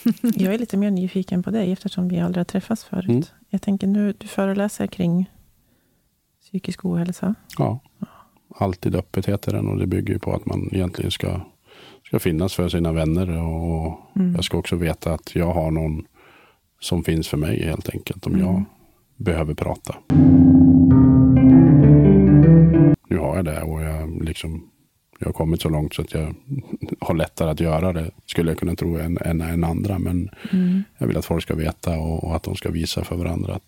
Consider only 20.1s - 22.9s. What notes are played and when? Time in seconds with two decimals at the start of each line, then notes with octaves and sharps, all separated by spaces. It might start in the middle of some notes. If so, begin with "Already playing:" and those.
Already playing: F#1 E2 D3 C4
20.91 E1 D2 C3
21.37 C4
21.51 E3
21.67 D3
21.82 D2 D3 A3
22.05 G3
22.27 D3
22.43 E3
22.74 D3 E3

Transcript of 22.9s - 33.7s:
Nu har jag det och jag, liksom, jag har kommit så långt så att jag har lättare att göra det. Skulle jag kunna tro än, än, än andra. Men Mm. jag vill att folk ska veta och, och att de ska visa för varandra att